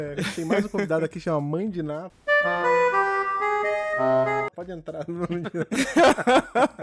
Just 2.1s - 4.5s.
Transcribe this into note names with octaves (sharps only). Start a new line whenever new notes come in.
D5
F3
B4
G4
G#4
D#5
C3
G#4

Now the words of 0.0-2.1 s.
É, tem mais um convidado aqui que chama Mãe de Ná.